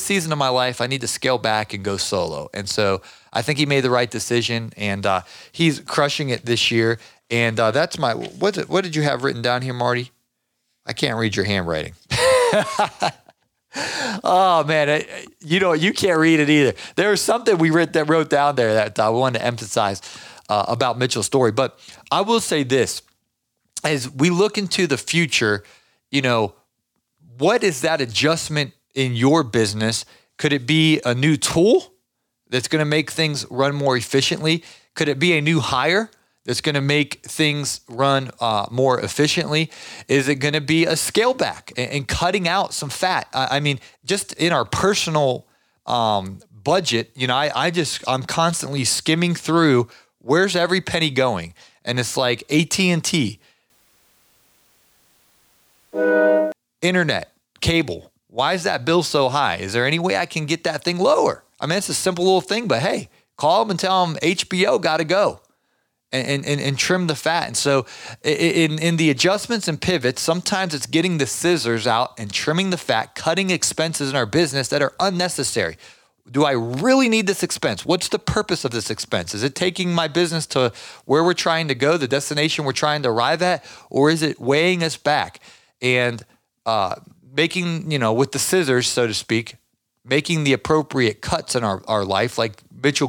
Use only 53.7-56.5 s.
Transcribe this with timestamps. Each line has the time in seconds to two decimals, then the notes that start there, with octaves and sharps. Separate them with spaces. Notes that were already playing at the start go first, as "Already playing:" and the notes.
55.94 G3 G#3 D#4 B4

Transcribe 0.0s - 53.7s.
season of my life, I need to scale back and go solo. And so I think he made the right decision and uh, he's crushing it this year. And uh, that's my, what what did you have written down here, Marty? I can't read your handwriting. oh man, you know you can't read it either. There was something we wrote that wrote down there that I wanted to emphasize uh, about Mitchell's story. But I will say this: as we look into the future, you know, what is that adjustment in your business? Could it be a new tool that's going to make things run more efficiently? Could it be a new hire? That's going to make things run uh, more efficiently? Is it going to be a scale back and, and cutting out some fat? I, I, mean, just in our personal um, budget, you know, I, I just I'm constantly skimming through where's every penny going, and it's like AT and T,